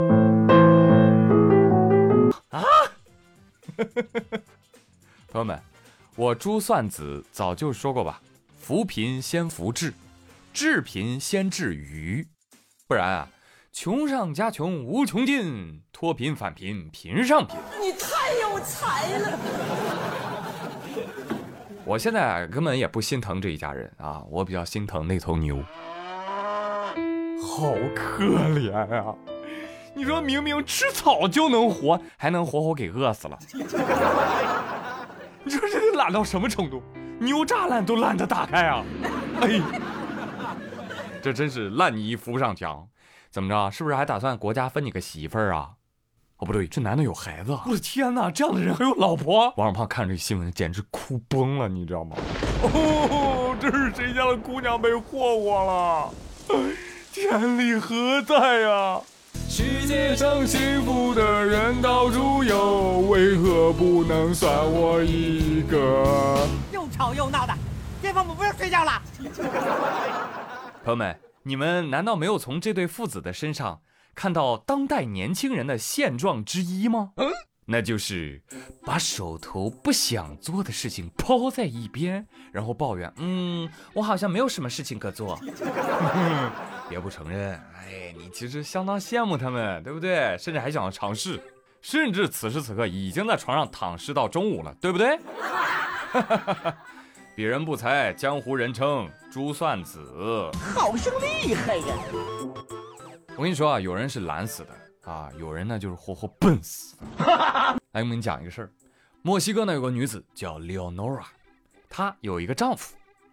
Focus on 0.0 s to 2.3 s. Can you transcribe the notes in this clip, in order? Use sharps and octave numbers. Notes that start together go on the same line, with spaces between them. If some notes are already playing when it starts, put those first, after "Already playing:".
Already playing: E3 C5
A2
E3 C5
A2
E3 G#4
G4
A2 F#4
G4
B2 G#4